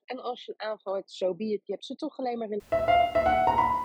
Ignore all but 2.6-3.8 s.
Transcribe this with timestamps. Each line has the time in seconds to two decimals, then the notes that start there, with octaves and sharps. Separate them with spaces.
2.72 E5
2.88 F5
3.15 E5
3.26 F#5
3.47 A#5
3.58 B5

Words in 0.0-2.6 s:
En als je een aanval hebt, zo so je hebt ze toch alleen maar in